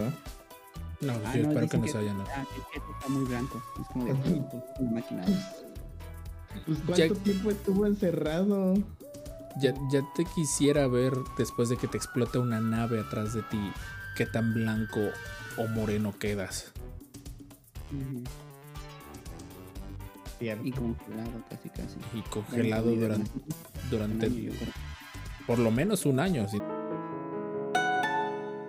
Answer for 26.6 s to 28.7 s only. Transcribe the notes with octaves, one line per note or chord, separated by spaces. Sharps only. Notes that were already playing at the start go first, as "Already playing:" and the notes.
Already playing: E3 A3 D#4
A4
E3
C#3
G#3
C#3
E3 F#5
C#3
A5
G#3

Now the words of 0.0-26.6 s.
¿va? No, Ah, yo no, espero que no se vayan a. ah, está muy blanco. Es como de una máquina. Pues Ya- cuánto tiempo estuvo encerrado. Ya, ya te quisiera ver después de que te explote una nave atrás de ti, qué tan blanco o moreno quedas. Y congelado casi casi. Y congelado durante, durante creo. Por lo menos un año, si